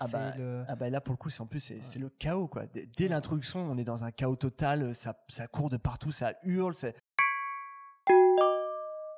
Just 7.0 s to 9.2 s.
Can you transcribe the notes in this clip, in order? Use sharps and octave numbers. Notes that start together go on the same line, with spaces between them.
C#6 G#6 B6 C#7 D7
F#4 G5
D#5 D6